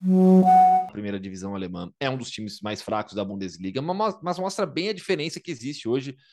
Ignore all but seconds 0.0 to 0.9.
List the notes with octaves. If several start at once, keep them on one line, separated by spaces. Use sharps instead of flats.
F#3
F#5